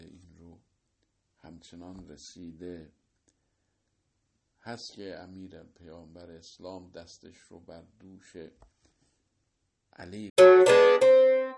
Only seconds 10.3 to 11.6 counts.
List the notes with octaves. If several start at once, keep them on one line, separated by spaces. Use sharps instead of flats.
F#3 A3
G#3 B3 D4
C4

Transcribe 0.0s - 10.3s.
این رو. همچنان رسیده. هست که امیر پیامبر اسلام دستش رو بر دوش علی